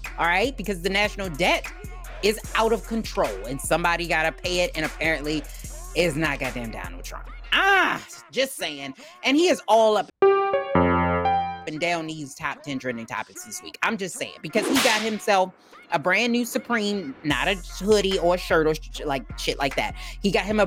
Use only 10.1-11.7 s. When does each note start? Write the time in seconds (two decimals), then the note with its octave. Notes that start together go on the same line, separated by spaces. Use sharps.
10.22 G4
10.53 C#5
10.75 F2
11.25 G5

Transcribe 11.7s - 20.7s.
and down these top 10 trending topics this week. I'm just saying because he got himself a brand new Supreme, not a hoodie or a shirt or sh- like shit like that. He got him a